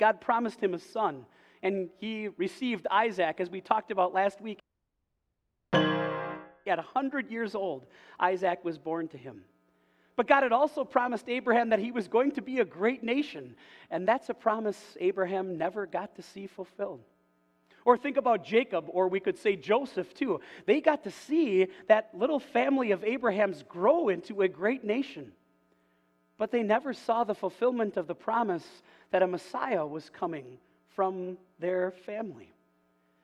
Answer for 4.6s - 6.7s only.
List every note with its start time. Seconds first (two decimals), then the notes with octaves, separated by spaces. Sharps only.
5.73 B1 D#3 C5 G#6 F#7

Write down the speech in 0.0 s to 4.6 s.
God promised him a son, and he received Isaac, as we talked about last week.